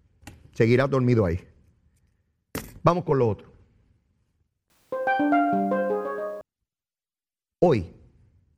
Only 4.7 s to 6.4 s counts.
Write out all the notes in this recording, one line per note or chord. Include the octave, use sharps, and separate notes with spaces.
C5
G5
D4
F5
G3
C5
G#4
C#5
D#5